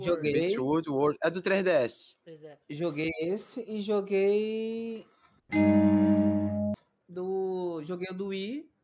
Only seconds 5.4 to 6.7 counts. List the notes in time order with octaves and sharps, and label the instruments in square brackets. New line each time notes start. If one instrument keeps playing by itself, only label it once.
[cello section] G2 [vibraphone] G#3 D#5 [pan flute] D#4